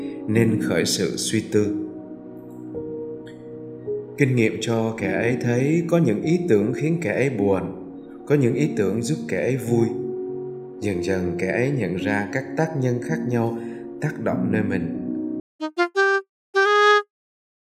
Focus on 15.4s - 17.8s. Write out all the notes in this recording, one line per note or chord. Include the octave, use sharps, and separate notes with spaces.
D#4
F4
G4
G4
G#4